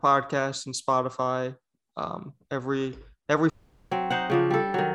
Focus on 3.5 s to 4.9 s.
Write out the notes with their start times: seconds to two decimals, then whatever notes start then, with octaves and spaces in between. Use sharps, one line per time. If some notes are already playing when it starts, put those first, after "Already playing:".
3.91 F#3 C4
4.10 D#4 C5 F#5
4.30 C#3 F3 D4
4.50 G3 A4
4.74 D#3 F#3